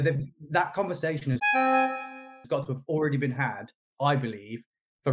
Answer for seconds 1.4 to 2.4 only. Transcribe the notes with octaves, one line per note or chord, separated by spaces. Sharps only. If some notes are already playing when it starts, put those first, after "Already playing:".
G#5
C4 G5
G#5